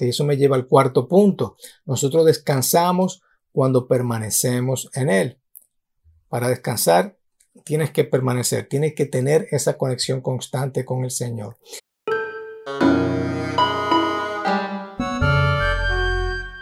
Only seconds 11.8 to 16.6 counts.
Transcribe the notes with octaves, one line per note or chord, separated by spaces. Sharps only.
A4 G6
C#3
F#2 B2 D#3 F3 B3 C#4 E4 F#6
G#3 B5
E4 B5
G3 G#3 G4
B3 C#5 F#5 E6
F2 C#3 A4 D5 F6
F1 G6
F#4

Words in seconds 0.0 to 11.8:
Y eso me lleva al cuarto punto. Nosotros descansamos cuando permanecemos en Él. Para descansar tienes que permanecer, tienes que tener esa conexión constante con el Señor.